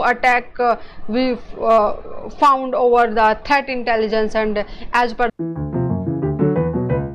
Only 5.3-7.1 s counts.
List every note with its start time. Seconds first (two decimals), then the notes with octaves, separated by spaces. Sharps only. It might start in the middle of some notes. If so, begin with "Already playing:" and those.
5.39 E3
5.56 D2
5.73 C3 F3
5.89 F#2
6.06 C#3 E3
6.22 D2 G4
6.39 D3 F#3 A4
6.56 E2 B4
6.73 B2 F#3
6.89 C#2 B4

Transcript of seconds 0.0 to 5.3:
attack uh, we uh, found over the threat intelligence and as per